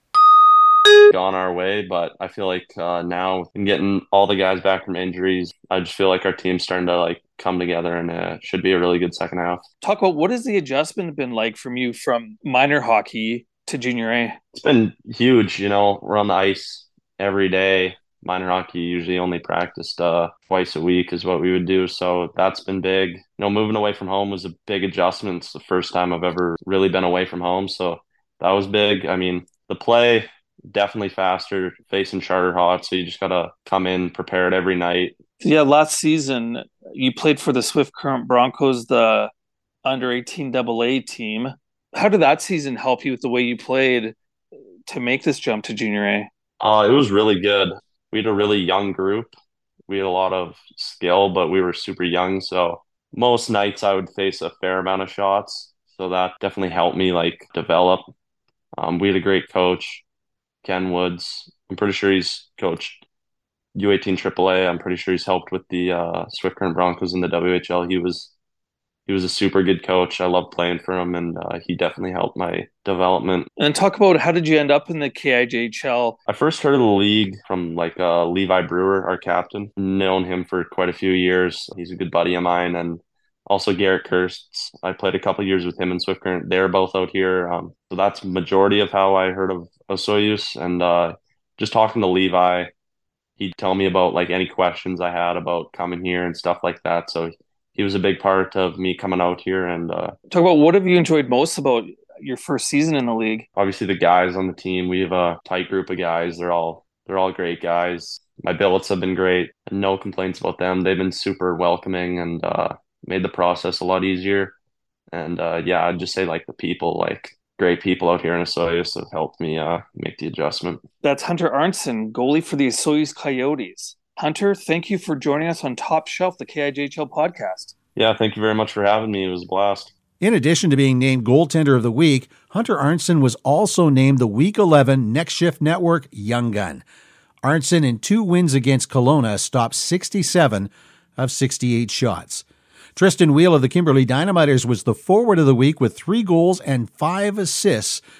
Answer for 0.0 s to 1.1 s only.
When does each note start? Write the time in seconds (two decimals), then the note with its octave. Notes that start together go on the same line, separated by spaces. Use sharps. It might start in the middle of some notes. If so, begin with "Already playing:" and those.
0.15 D#6
0.85 G#4